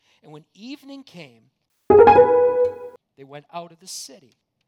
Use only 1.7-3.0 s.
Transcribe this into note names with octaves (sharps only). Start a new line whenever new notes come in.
G#4
A#4
G#5
B4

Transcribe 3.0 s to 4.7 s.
they went out of the city.